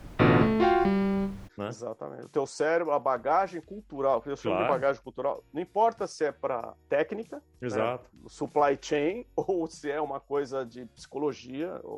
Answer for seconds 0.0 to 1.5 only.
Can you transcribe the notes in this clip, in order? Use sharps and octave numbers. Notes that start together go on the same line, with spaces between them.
A1 B2 D3 F4
A3
F4 F#4 F5 G5
G3